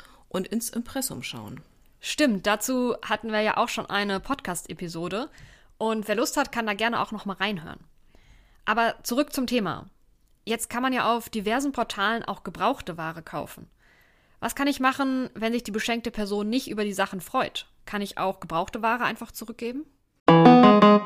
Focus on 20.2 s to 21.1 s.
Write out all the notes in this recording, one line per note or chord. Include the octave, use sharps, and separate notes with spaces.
E3
B3
G#3
G#3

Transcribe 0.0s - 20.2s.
und ins Impressum schauen. Stimmt, dazu hatten wir ja auch schon eine Podcast-Episode und wer Lust hat, kann da gerne auch nochmal reinhören. Aber zurück zum Thema. Jetzt kann man ja auf diversen Portalen auch gebrauchte Ware kaufen. Was kann ich machen, wenn sich die beschenkte Person nicht über die Sachen freut? Kann ich auch gebrauchte Ware einfach zurückgeben?